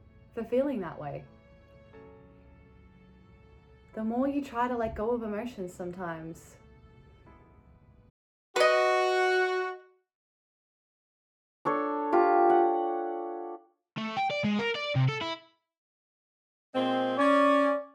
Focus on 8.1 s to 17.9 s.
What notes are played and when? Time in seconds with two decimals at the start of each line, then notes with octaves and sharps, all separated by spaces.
8.56 F#4 B4 D#5
11.65 D4 A4 C#5
12.12 F4 G4
12.50 F#5
13.98 A3
14.17 G5
14.31 D5
14.44 G#3
14.59 A#4
14.76 D5
14.96 C3
15.09 A4
15.22 E4
16.74 A#2 G#3 C4
17.18 C#4 D5